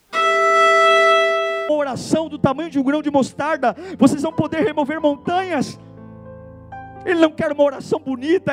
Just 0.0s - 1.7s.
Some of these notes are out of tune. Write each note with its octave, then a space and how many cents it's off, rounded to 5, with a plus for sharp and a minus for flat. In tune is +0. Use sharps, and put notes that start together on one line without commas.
G4 +20 E5 +0